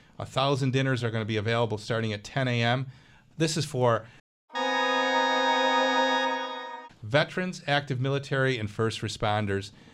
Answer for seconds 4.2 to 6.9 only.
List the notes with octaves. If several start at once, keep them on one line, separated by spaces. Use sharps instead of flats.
B3 C4 D#4 G#5 A#5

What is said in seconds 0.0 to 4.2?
A thousand dinners are going to be available starting at 10 a.m. This is for